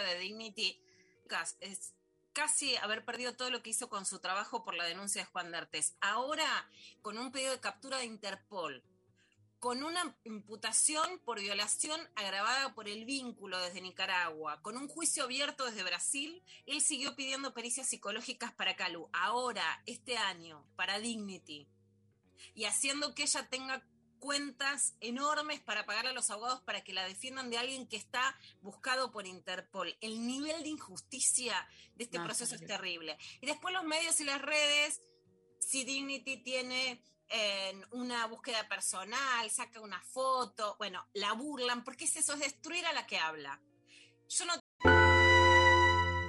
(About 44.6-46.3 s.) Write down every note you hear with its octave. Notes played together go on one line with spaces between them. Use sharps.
F2 F3 A4 B5 F#6